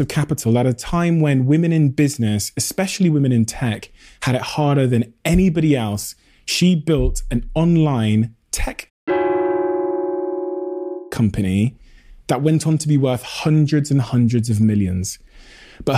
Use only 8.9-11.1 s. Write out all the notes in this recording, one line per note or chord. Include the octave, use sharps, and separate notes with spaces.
D#4 F4 F#4 C#5 G#5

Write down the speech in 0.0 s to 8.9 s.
of capital at a time when women in business, especially women in tech, had it harder than anybody else. She built an online tech